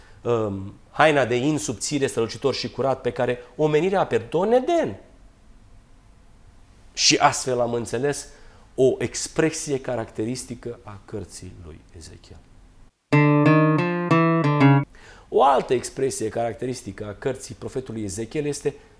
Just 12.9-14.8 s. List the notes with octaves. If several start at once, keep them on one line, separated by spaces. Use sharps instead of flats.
D3
D#3
F3
E3
D3
C#3